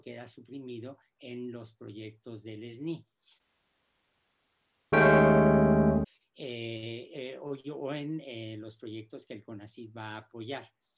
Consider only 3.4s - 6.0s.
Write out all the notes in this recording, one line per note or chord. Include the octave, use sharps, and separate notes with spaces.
D#2 G#3 A3 C#4 G5